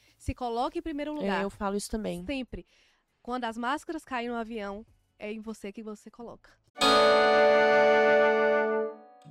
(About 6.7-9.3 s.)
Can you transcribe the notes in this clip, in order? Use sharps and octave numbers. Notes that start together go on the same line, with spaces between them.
A3 B3 C#4 D4 D5 F#5